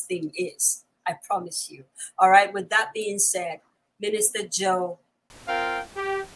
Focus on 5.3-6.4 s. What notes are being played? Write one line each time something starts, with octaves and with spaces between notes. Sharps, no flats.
C4 F4 A#4 F5 G5
G4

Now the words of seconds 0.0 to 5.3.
thing is. I promise you. All right, with that being said, Minister Joe,